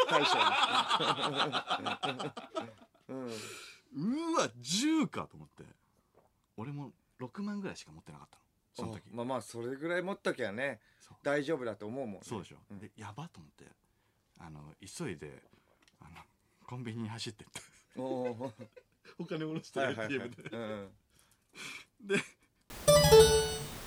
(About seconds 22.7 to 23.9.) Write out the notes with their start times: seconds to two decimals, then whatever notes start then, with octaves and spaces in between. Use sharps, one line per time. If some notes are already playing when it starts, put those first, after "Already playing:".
22.88 D5
22.96 B5
23.04 G#5
23.12 A4
23.20 F#5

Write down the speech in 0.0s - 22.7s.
大将に。うん。うわ10かと思って。俺も6万ぐらいしか持ってなかったの その時。まあまあそれぐらい持っときゃね大丈夫だと思うもんね。そうでしょ、でやばと思ってあの急いであのコンビニに走ってっておー。お金下ろしてはいはいはい。ATM で。うんで